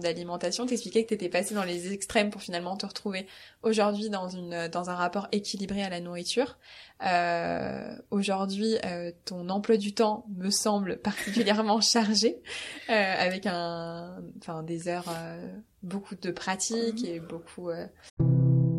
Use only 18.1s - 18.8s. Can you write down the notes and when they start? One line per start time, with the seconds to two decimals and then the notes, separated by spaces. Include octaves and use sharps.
18.19 C3 E3